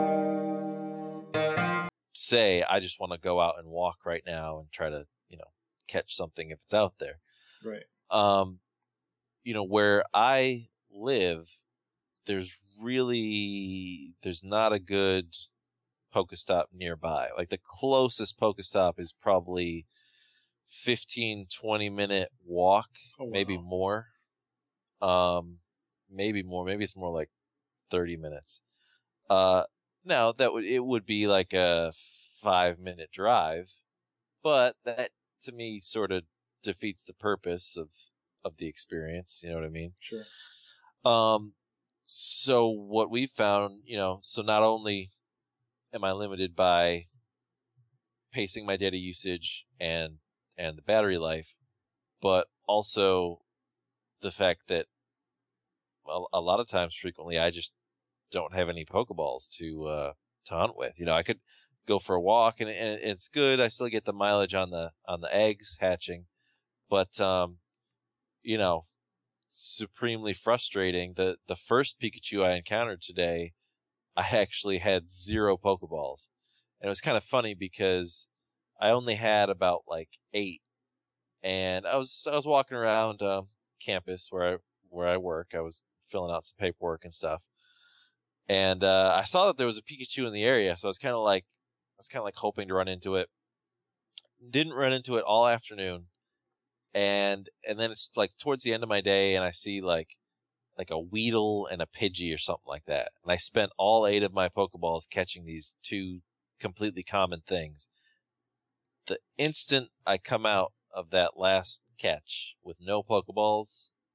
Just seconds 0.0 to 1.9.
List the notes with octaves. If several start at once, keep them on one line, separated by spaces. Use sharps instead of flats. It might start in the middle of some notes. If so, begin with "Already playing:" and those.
Already playing: D#3 G3
D#3
F3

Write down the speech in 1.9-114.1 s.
say, I just want to go out and walk right now and try to, you know, catch something if it's out there. Right. Um, you know, where I live, there's really, there's not a good Pokestop nearby. Like the closest Pokestop is probably 15, 20 minute walk, Oh, wow. maybe more. Um, maybe more. Maybe it's more like 30 minutes. Uh, now that would, it would be like a five minute drive, but that to me sort of defeats the purpose of, of the experience. You know what I mean? Sure. Um, so what we found, you know, so not only am I limited by pacing my data usage and, and the battery life, but also the fact that a, a lot of times frequently I just don't have any Pokeballs to, uh, to hunt with. You know, I could go for a walk and, and it's good. I still get the mileage on the, on the eggs hatching, but, um, you know, supremely frustrating. The the first Pikachu I encountered today, I actually had zero Pokeballs. And it was kind of funny because I only had about like eight. And I was I was walking around um, campus where I where I work. I was filling out some paperwork and stuff. And uh, I saw that there was a Pikachu in the area, so I was kind of like I was kind of like hoping to run into it. Didn't run into it all afternoon and and then it's like towards the end of my day and I see like like a Weedle and a Pidgey or something like that. And I spent all eight of my Pokeballs catching these two completely common things. The instant I come out of that last catch with no Pokeballs,